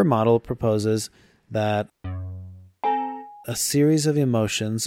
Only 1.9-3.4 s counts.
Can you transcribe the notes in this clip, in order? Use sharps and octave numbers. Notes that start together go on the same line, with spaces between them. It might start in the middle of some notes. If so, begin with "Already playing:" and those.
F#2
C4 A4 G#5 A#5